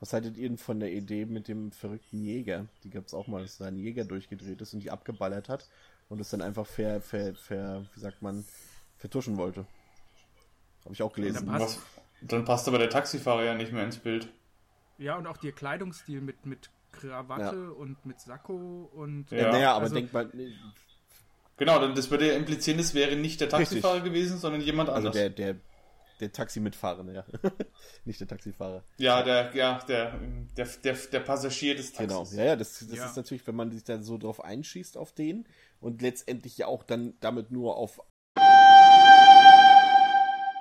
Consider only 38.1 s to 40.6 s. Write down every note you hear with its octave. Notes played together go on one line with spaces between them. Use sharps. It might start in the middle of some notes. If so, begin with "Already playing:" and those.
G5 G6